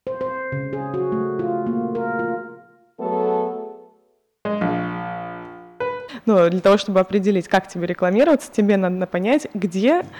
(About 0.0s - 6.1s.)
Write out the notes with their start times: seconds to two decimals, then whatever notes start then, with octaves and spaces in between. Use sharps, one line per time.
0.07 C5
0.21 C5
0.52 C#3
0.73 G#4
0.94 F#4
1.12 A3
1.39 F4
1.67 A#3
1.95 A#4
2.19 F4
3.00 F#3 A3 B3 G#4 A4
4.45 G#3
4.61 A#1
5.80 B4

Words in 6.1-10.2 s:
ну, для того, чтобы определить, как тебе рекламироваться, тебе надо понять, где